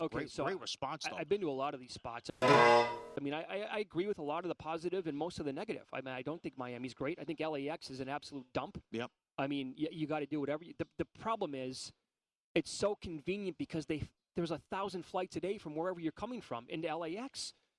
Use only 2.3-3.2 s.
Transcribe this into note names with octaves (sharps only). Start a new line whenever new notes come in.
B2
C#3
A#2